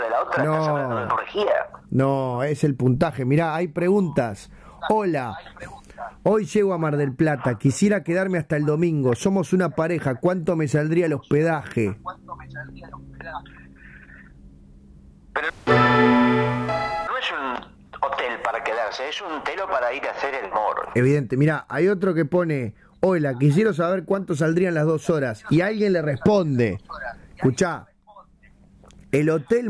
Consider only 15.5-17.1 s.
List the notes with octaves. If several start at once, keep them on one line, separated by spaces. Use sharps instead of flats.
B2 B3 A4 D5 E6 A6
E5 G#5